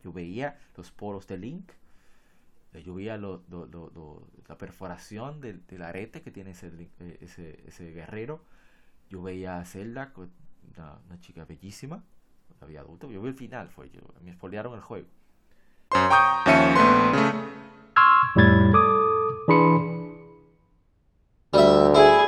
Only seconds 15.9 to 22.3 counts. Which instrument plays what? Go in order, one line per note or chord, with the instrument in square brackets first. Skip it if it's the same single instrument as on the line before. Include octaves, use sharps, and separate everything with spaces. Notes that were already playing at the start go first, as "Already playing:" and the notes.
[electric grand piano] F#2 C5 C6
G5 A#5 C#6 D#6 G6
D#2 F3 C#4 E5 C#7 D#7
A#1 A3 B3 B4 C6
C#3 A3
[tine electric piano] C6 C#6 E6 F6 G#6
F2 A2 G3 B5 G#6 A6
A4 D6 D#6
E3 D4 G#4 B5 C6 C#7
[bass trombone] D2 [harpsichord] G3 E5
[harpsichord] E4 [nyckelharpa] G#4 G#5